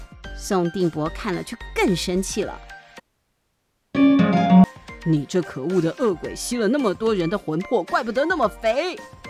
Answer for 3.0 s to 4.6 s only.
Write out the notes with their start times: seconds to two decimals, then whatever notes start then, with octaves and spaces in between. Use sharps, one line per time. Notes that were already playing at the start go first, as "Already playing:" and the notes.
3.95 C#4 D5
4.19 F3 G#3
4.33 F5 G#5
4.50 F#3